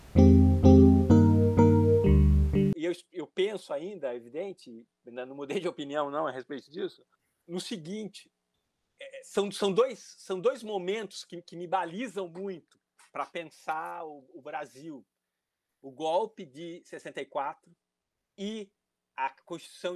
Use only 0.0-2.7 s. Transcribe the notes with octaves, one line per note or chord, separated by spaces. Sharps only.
F2 D#3 G#3 C4 G4
F2 D#3 G#3 C4 G4
G2 D#3 A#3 D#4 A#4
G2 D#3 A#3 D#4 A#4
D2 D3 G3
D3 G3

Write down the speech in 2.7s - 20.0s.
e eu, eu penso ainda, é evidente, não mudei de opinião não a respeito disso, no seguinte: é, são, são, dois, são dois momentos que, que me balizam muito para pensar o, o, Brasil: o golpe de 64 e a Constituição